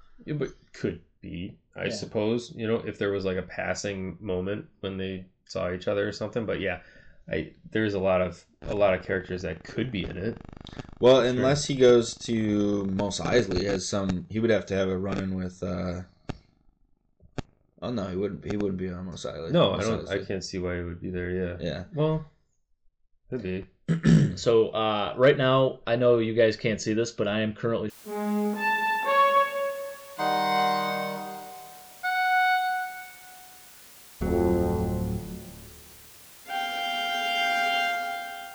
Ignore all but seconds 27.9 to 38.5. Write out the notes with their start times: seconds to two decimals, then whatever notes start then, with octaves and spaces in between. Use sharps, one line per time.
28.07 G#3
28.57 A5
29.06 C#5
30.19 D#3 G3 D#4 F#5 C6
32.04 F#5
34.21 D1 F2 A2 F#3
36.48 F5 G5